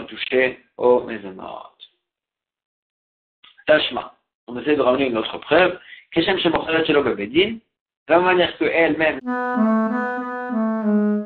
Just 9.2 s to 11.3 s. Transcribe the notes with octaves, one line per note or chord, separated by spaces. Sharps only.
B3
A3
B3
B3
A3
G#3